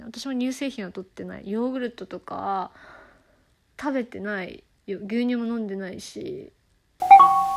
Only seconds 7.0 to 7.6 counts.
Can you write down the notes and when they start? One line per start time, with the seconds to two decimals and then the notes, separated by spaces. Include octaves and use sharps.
7.02 F#5
7.11 G5
7.19 C#6